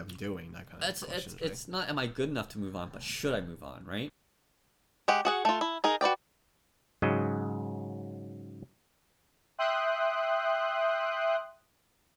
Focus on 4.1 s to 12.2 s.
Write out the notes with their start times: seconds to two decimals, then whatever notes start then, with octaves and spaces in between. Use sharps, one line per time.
5.08 G#3 G4 F#5
5.25 F#4 G#4 F#5
5.45 A3 F4
5.61 E4
5.84 D#4 G#4 A#4
6.01 F#4 B4 D5 G5
7.02 G#2 C#3 F#3 D#5
9.58 E5 G5 C6 D#6 F#6